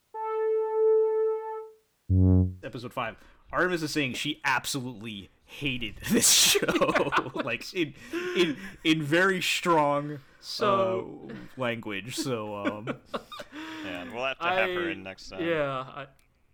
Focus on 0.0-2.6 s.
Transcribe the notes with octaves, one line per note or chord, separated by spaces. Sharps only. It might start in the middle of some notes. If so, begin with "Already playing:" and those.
A4
F#2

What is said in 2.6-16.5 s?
episode five. Artemis is saying she absolutely hated this show, like in in in very strong So uh, language. So um, yeah, we'll have to have her in next time. yeah, I,